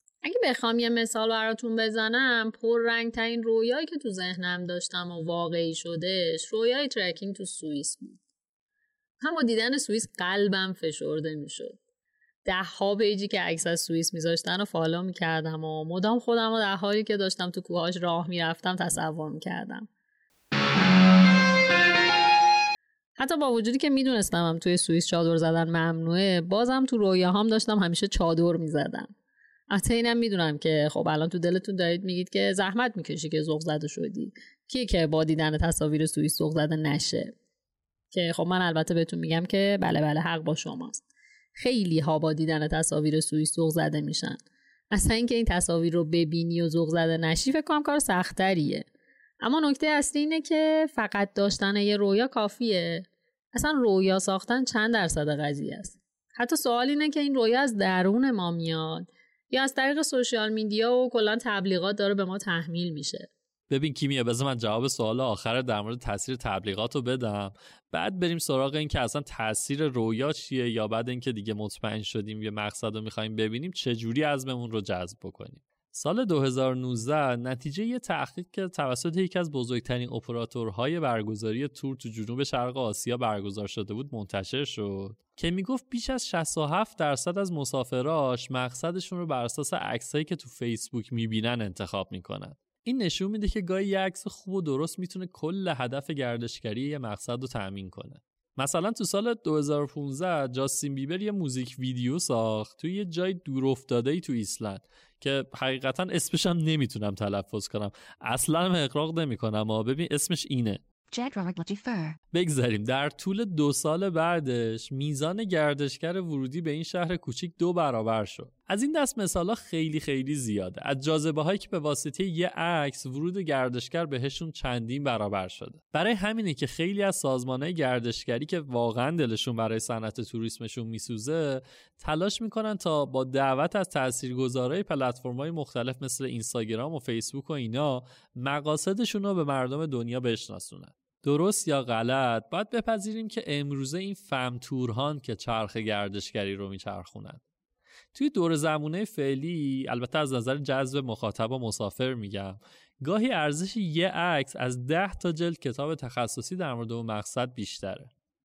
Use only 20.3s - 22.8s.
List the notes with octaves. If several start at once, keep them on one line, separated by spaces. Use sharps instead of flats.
C#2
F#2
C5
F4
A#4
G#5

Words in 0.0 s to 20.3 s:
اگه بخوام یه مثال براتون بزنم پر رنگ ترین رویایی که تو ذهنم داشتم و واقعی شدهش رویای trekking تو سوئیس بود. هم با دیدن سوئیس قلبم فشرده می‌شد. ده ها page ی که عکس از سوئیس میذاشتن و follow می‌کردم و مدام خودم و در حالی که داشتم تو کوهاش راه می‌رفتم تصور می‌کردم.